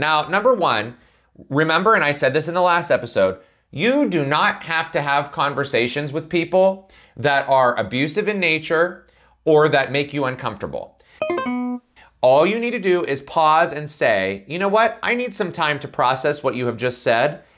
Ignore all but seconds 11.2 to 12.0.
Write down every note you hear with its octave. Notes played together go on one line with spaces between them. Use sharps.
D#5
F4
C5
B3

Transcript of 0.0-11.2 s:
Now, number one, remember, and I said this in the last episode, you do not have to have conversations with people that are abusive in nature or that make you uncomfortable.